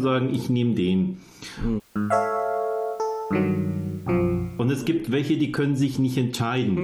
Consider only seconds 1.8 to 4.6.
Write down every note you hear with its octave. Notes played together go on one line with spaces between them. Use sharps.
G#2
A4 C#5 E5 F5
A4
G2 D#3 F#3
B1 F#2 F3